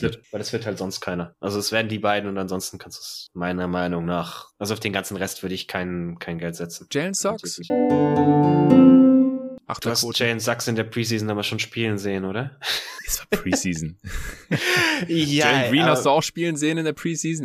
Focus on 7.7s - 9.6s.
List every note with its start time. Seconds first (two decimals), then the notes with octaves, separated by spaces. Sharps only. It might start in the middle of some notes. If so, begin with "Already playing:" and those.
Already playing: B3 D4
7.90 D3
8.16 D3
8.43 F3
8.70 C4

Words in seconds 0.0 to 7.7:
Weil das, wird, weil das wird halt sonst keiner. Also es werden die beiden und ansonsten kannst du es meiner Meinung nach, also auf den ganzen Rest würde ich kein, kein Geld setzen. Jalen Sachs?